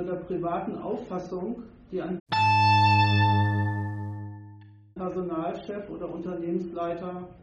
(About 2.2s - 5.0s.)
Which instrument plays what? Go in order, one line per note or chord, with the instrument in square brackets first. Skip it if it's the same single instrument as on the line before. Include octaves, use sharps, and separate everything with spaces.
[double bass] G#2 [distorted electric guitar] A5